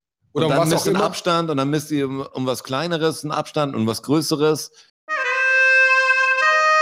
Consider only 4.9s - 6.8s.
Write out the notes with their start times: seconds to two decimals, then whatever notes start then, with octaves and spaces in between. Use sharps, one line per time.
5.09 D#5
5.17 C5
5.24 B4
5.33 C5
6.37 C5
6.42 D#5